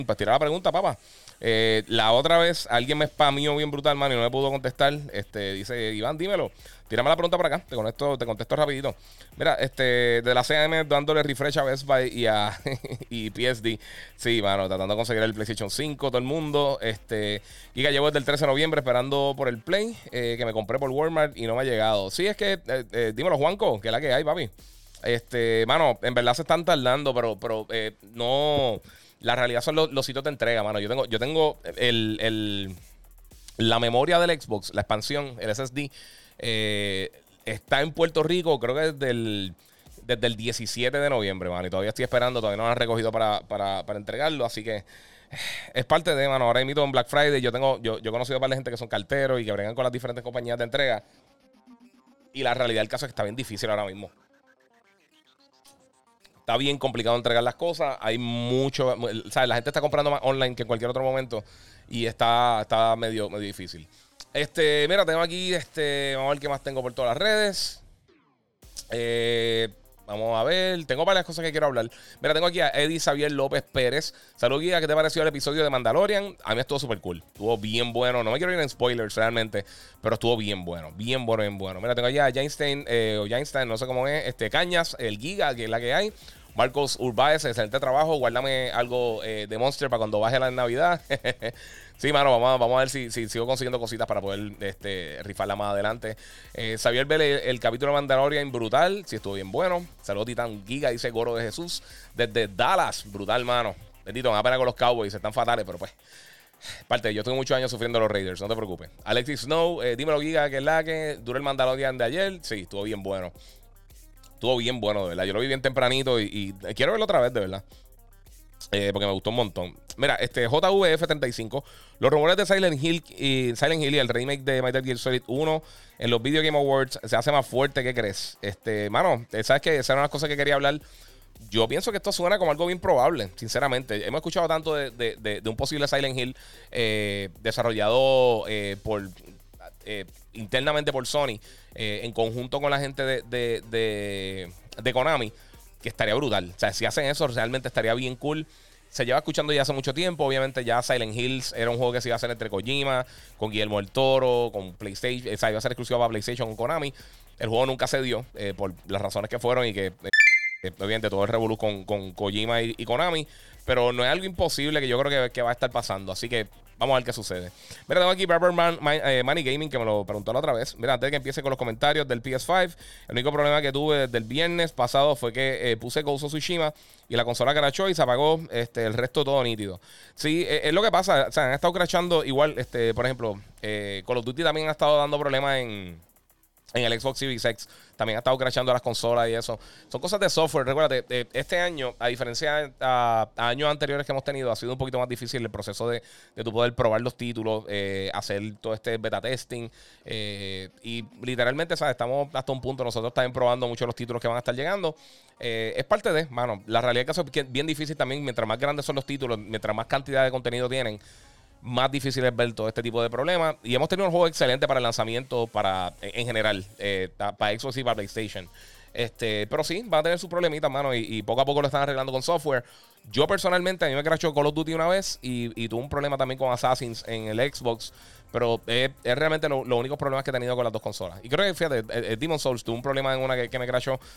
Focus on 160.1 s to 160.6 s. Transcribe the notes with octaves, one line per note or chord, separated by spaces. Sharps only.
A6
D7
C7